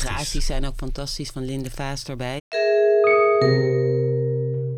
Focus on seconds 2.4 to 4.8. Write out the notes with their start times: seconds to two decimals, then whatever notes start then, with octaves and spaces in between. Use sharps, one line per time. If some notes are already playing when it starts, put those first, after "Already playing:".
2.52 G#4 A#4 E5
3.04 D#6 C#7
3.41 C3 A#4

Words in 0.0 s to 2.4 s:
illustraties zijn ook fantastisch van Linde Vaas erbij.